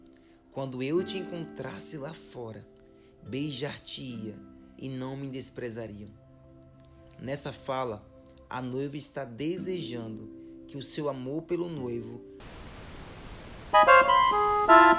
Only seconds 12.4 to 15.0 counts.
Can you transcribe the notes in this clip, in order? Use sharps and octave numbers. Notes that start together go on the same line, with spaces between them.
D#5 G#5 B5
C5 C#5 F5
B5 C6
G#4
E4 F4 E5 A5 F6